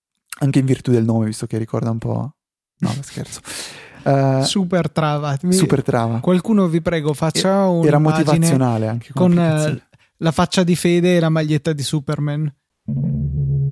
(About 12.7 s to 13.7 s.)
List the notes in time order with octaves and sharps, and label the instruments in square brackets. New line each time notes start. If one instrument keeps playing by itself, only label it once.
[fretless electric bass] C#3 A3
A#3
F3 A3
D2
C#3